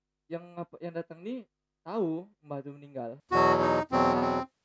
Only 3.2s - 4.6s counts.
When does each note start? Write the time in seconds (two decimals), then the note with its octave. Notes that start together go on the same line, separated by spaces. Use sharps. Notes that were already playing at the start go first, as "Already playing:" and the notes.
3.31 E2 B2 F#3 F#4
3.61 D#4
3.91 E2 B2 F#3 C4
4.15 B3
4.21 C4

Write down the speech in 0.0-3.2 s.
yang apa yang datang nih tahu mbah tuh meninggal.